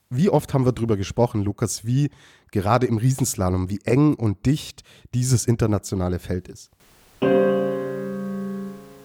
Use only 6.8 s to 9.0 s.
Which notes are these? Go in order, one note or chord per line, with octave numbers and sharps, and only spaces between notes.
C#3 G3 C5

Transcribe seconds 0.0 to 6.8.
wie oft haben wir darüber gesprochen, Lukas, wie gerade im Riesenslalom, wie eng und dicht dieses internationale Feld ist.